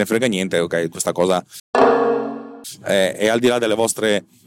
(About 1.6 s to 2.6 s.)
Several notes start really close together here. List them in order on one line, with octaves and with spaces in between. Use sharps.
B3 C#3 A#3